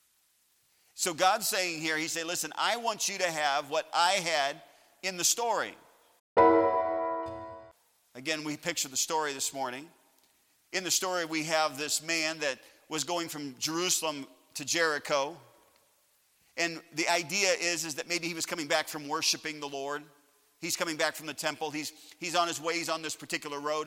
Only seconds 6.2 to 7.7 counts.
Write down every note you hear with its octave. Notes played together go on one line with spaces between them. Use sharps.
E4 A#4 C#5 E5 F#5 B5